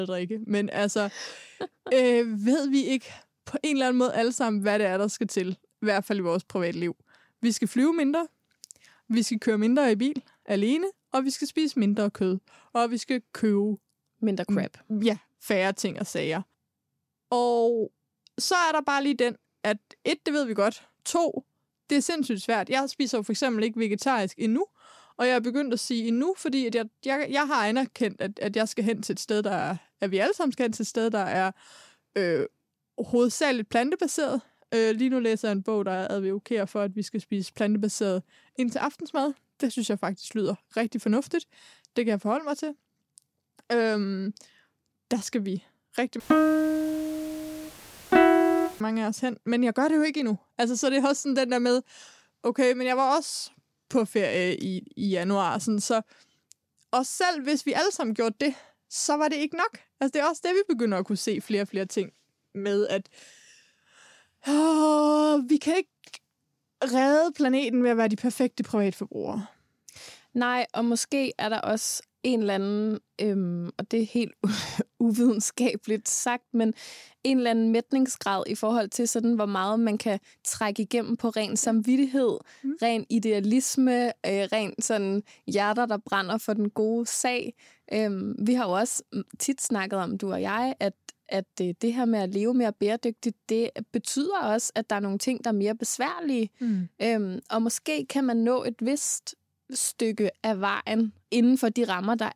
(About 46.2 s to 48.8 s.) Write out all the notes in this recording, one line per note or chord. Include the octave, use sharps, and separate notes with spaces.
D#4
E4 F#4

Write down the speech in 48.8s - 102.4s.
mange af os hen. Men jeg gør det jo ikke endnu. Altså, så det er også sådan den der med, okay, men jeg var også på ferie i, i januar, sådan, så og selv hvis vi alle sammen gjorde det, så var det ikke nok. Altså, det er også det, vi begynder at kunne se flere og flere ting med, at åh, vi kan ikke redde planeten ved at være de perfekte privatforbrugere. Nej, og måske er der også en eller anden, øhm, og det er helt uvidenskabeligt sagt, men en eller anden mætningsgrad i forhold til sådan, hvor meget man kan trække igennem på ren samvittighed, mm. ren idealisme, øh, ren sådan hjerter, der brænder for den gode sag. Øhm, vi har jo også tit snakket om, du og jeg, at at det, det her med at leve mere bæredygtigt, det betyder også, at der er nogle ting, der er mere besværlige. Mm. Øhm, og måske kan man nå et vist stykke af vejen inden for de rammer, der